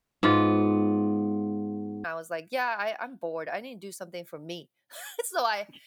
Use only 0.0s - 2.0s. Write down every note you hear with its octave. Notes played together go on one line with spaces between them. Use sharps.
G#2 B3 F4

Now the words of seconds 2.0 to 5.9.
I was like, yeah, I, I'm bored. I need to do something for me. so I,